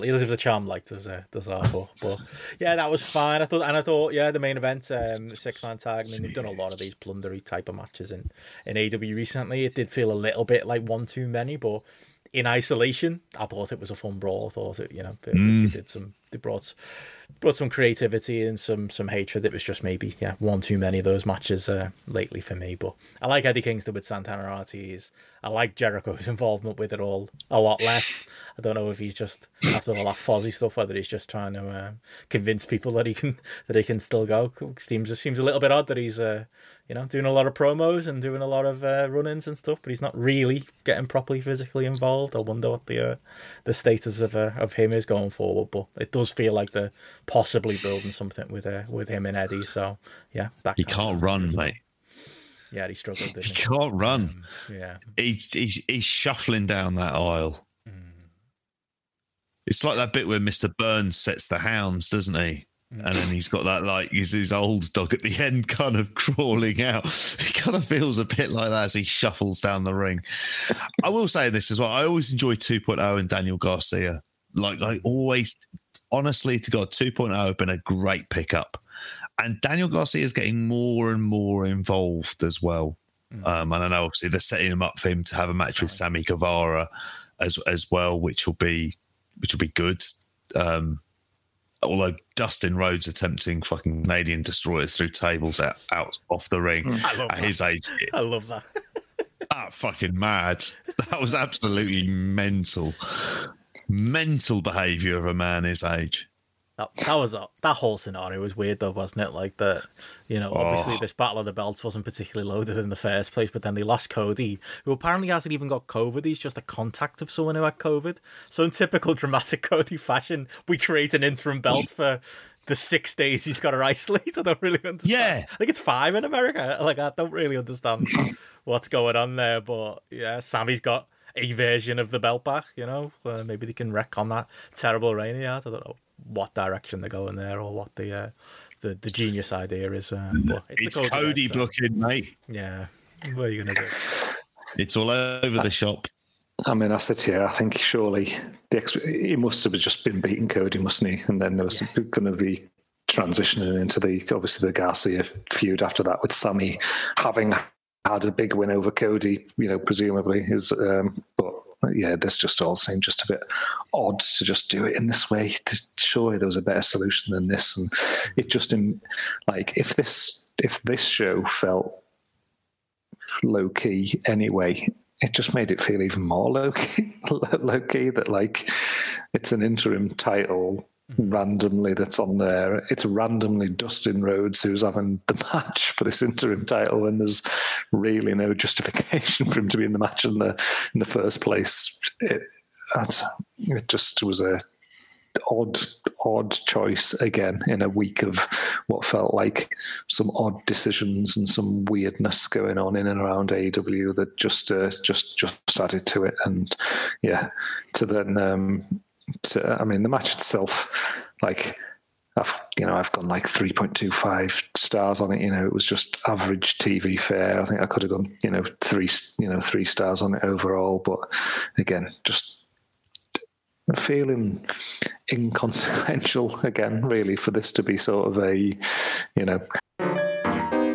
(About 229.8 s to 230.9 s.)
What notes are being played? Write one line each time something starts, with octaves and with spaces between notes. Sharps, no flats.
D3 F3 F#3
D5 G#6
E2 G2 A#3
A#5
B3 D#4 G4 C5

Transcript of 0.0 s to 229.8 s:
He has a charm like does uh, does our but, but yeah, that was fine. I thought, and I thought, yeah, the main event, um, six man tag. I mean, they've done a lot of these plundery type of matches in in AW recently. It did feel a little bit like one too many, but in isolation, I thought it was a fun brawl. I thought it, you know, it, mm. did some. They brought brought some creativity and some some hatred. It was just maybe yeah one too many of those matches uh, lately for me. But I like Eddie Kingston with Santana Ortiz. I like Jericho's involvement with it all a lot less. I don't know if he's just after all that fuzzy stuff, whether he's just trying to uh, convince people that he can that he can still go. Seems seems a little bit odd that he's uh, you know doing a lot of promos and doing a lot of uh, run-ins and stuff, but he's not really getting properly physically involved. I wonder what the uh, the status of uh, of him is going forward. But it does feel like they're possibly building something with uh, with him and Eddie. So yeah, he can't run, mate. Yeah, he struggled. he, he can't run. Um, yeah, he's, he's he's shuffling down that aisle. Mm. It's like that bit where Mister Burns sets the hounds, doesn't he? Mm. And then he's got that like his, his old dog at the end, kind of crawling out. He kind of feels a bit like that as he shuffles down the ring. I will say this as well. I always enjoy 2.0 and Daniel Garcia. Like I always, honestly, to God, 2.0 have been a great pickup and Daniel Garcia is getting more and more involved as well. Mm. Um, and I know obviously they're setting him up for him to have a match with Sammy Guevara as as well, which will be which will be good. Um, although Dustin Rhodes attempting fucking Canadian destroyers through tables out, out off the ring at that. his age, I love that. ah, fucking mad. That was absolutely mental, mental behaviour of a man his age. That, that was a, that whole scenario was weird though, wasn't it? Like that, you know, obviously oh. this battle of the belts wasn't particularly loaded in the first place, but then they lost Cody, who apparently hasn't even got COVID. He's just a contact of someone who had COVID. So in typical dramatic Cody fashion, we create an interim belt for the six days he's got to isolate. I don't really understand. Yeah, I think it's five in America. Like I don't really understand what's going on there, but yeah, Sammy's got a version of the belt back. You know, uh, maybe they can wreck on that terrible rain he had. I don't know what direction they're going there or what the uh, the, the genius idea is. Uh, but it's, it's Cody so. booking, mate. Yeah, what are you gonna do? It's all over the shop. I mean, I said here, I think surely the he must have just been beating Cody, mustn't he? And then there was yeah. going to be transitioning into the obviously the Garcia feud after that with Sammy having had a big win over Cody, you know, presumably is. Um, but yeah, this just all seemed just a bit odd to just do it in this way. Surely there was a better solution than this, and it just in like if this if this show felt low key anyway, it just made it feel even more low key. low key that like it's an interim title randomly that's on there. It's randomly Dustin Rhodes who's having the match for this interim title, and there's really no justification for him to be in the match in the in the first place. It, it just was a odd odd choice again in a week of what felt like some odd decisions and some weirdness going on in and around AEW that just uh, just just added to it and yeah to then um, to, I mean, the match itself, like, I've, you know, I've gone like 3.25 stars on it. You know, it was just average TV fare. I think I could have gone, you know, three, you know, three stars on it overall. But again, just feeling inconsequential again, really, for this to be sort of a, you know,